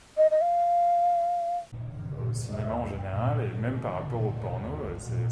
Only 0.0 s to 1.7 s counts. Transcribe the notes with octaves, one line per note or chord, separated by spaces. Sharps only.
D#5
D#5
F5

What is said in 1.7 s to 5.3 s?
au cinéma en général et même par rapport au porno, euh,